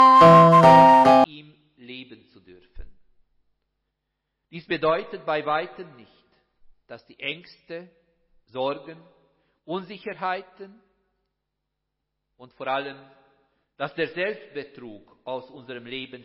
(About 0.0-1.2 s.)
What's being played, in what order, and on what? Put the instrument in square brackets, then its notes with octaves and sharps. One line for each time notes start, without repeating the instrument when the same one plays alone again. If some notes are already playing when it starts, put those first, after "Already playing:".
Already playing: [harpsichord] C4 [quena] C6
[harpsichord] E3
[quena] C6
[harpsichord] C3 [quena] A#5
[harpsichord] C3 [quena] G#5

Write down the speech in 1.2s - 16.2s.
ihm leben zu dürfen. Dies bedeutet bei weitem nicht, dass die Ängste, Sorgen, Unsicherheiten und vor allem, dass der Selbstbetrug aus unserem Leben